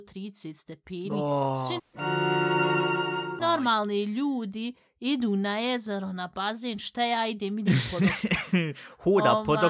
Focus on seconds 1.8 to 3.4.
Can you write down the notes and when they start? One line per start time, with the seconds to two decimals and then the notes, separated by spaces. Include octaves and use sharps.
1.96 D3 F3 F#4 A#5 F6